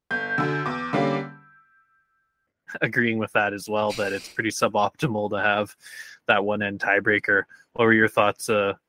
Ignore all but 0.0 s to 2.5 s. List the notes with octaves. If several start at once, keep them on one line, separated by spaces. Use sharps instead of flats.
G1 G6
F#2 D3 E6
E2 D6
D3 G3 A#3 C#4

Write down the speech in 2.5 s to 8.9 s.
agreeing with that as well. That it's pretty suboptimal to have that one end tiebreaker. What were your thoughts uh,